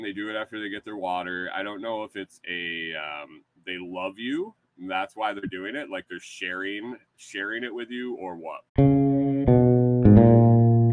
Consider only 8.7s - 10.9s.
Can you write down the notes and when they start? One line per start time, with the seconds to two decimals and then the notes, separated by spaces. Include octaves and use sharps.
8.78 C#3
9.48 B2
10.05 G#2
10.17 A#2